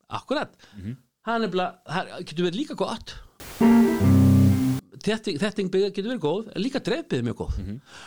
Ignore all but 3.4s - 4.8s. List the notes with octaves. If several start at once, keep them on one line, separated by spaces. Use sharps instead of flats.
A#3 G4 A4 A#4 A#5
E4 G4
G2 C3
C3